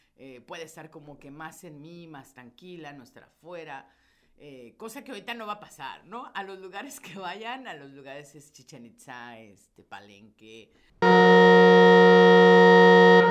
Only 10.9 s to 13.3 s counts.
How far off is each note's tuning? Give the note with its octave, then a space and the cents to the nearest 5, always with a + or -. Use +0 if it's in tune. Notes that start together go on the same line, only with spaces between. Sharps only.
F#3 -35 A#4 +0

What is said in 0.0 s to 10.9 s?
eh, puede estar como que más en mí, más tranquila, no estar afuera. eh, cosa que ahorita no va a pasar, ¿no? A los lugares que vayan, a los lugares es Chichen Itza, este, Palenque,